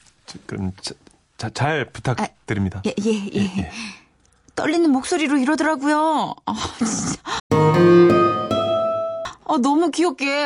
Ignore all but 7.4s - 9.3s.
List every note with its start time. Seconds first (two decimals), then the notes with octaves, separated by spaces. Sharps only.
7.51 D#3
7.74 F3
8.10 D#5
8.51 E5